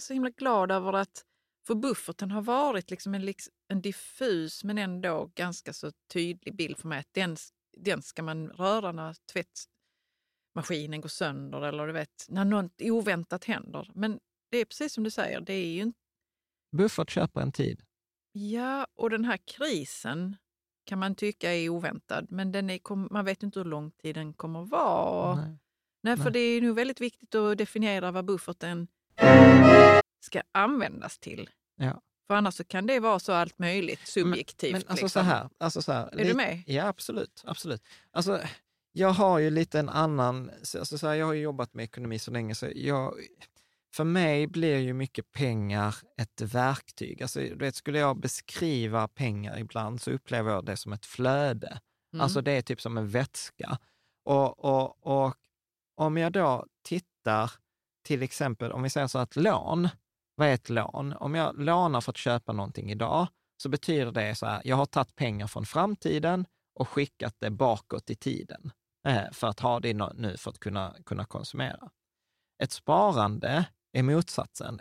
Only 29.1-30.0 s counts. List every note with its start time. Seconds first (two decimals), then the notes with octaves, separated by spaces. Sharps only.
29.22 G2 C3 E3 C#4 A#4 E5
29.65 C#3 F4 G#4 D#5 E5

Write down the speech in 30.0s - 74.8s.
ska användas till. Ja. För annars så kan det vara så allt möjligt subjektivt. Men alltså liksom. så här, alltså så här. Är du med? Ja, absolut. absolut. Alltså, jag har ju lite en annan, alltså så här, jag har ju jobbat med ekonomi så länge, så jag, för mig blir ju mycket pengar ett verktyg. Alltså, du vet, skulle jag beskriva pengar ibland så upplever jag det som ett flöde. Mm. Alltså det är typ som en vätska. Och, och, och om jag då tittar, till exempel om vi säger så att lån, vad är ett lån? Om jag lånar för att köpa någonting idag, så betyder det så här, jag har tagit pengar från framtiden och skickat det bakåt i tiden eh, för att ha det nu för att kunna, kunna konsumera. Ett sparande är motsatsen.